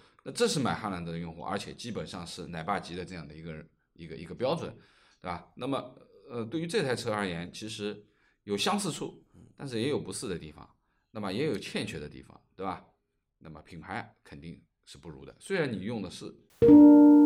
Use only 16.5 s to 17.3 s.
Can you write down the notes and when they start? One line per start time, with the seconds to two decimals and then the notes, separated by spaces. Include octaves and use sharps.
16.62 A#4
16.68 D4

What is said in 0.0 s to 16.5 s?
那这是买汉兰达的用户，而且基本上是奶爸级的这样的一个一个一个标准，对吧？那么呃，对于这台车而言，其实有相似处，但是也有不是的地方，那么也有欠缺的地方，对吧？那么品牌肯定是不如的，虽然你用的是